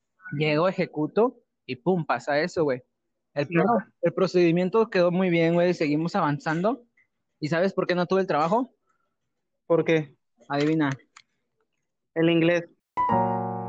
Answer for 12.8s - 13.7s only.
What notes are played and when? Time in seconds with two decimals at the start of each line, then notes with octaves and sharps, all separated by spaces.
12.97 B5
13.09 A#2 F#3 A#5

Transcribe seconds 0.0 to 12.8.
llego, ejecuto y pum, pasa eso, güey. El, el procedimiento quedó muy bien, güey. Seguimos avanzando. ¿Y sabes por qué no tuve el trabajo? ¿Por qué? Adivina. El inglés.